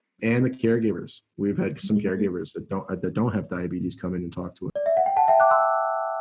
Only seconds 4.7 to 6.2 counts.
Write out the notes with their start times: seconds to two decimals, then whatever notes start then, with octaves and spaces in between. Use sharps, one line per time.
4.75 D5
4.86 E5
4.97 F#5
5.06 G5
5.17 F#5 A5
5.28 E5 G5
5.40 D6 F#6
5.51 C6 E6